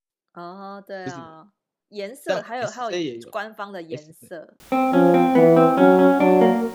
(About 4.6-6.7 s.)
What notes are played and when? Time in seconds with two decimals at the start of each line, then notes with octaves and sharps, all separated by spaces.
4.72 C4
4.93 F3 C#4
5.14 C4
5.35 E3 B3
5.56 C4
5.78 F#3 C#4
5.99 C#4
6.20 F#3 D4
6.41 A#3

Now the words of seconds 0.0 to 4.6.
哦，对啊，颜、就是、色还有还有官方的颜色。